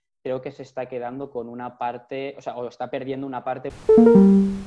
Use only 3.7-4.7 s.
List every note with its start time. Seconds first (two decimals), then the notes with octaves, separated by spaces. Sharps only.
3.89 A4
3.97 A#3
4.06 A#4
4.15 G3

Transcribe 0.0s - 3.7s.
creo que se está quedando con una parte, o sea, o está perdiendo una parte